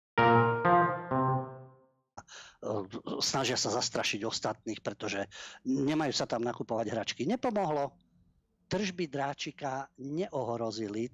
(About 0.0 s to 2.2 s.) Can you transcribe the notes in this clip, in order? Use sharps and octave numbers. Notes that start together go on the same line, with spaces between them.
A#2 A#4
F3
C3